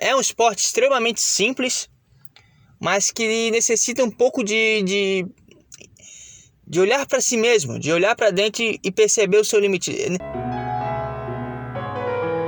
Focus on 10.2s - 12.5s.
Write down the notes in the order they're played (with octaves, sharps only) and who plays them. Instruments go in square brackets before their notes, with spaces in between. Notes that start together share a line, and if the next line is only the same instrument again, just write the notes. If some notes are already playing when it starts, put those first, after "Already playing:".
Already playing: [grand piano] C#2 E5
B2 F#5
G#5
F#5
C#2 E5
B2
G#2 C#5
B4
A#4
E3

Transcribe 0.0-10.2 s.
É um esporte extremamente simples, mas que necessita um pouco de, de, de olhar para si mesmo, de olhar para dentro e perceber o seu limite.